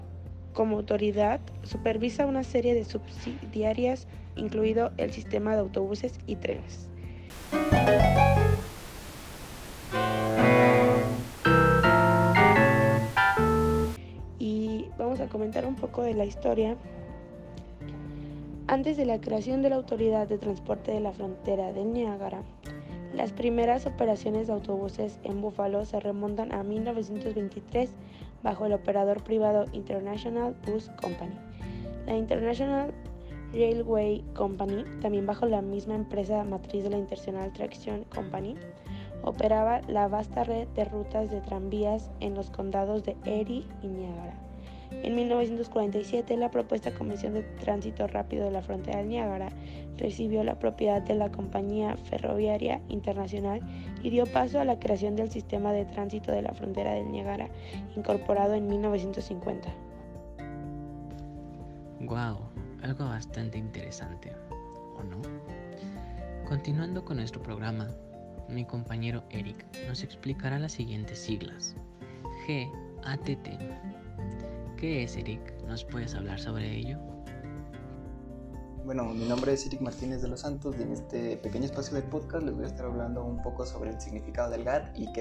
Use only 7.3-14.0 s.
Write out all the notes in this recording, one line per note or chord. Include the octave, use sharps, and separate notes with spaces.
D4 D#4 F#4
F2 B2 D5 F#5 G#5
G#4 B4 D#5
F#1 E5 F#5
C#5 G5 G#5
G#4 A4
A2 F#4 G4 C5
B2 B3
C2 E3 A#4 E6 G6
A2 F3 E5 A#5 F6
G#1 G#3 G4 F#5 A#5 C7
A2 C3 C#5 A5 B6
G5 A5 B5 F6 G6 A6
D#2 A4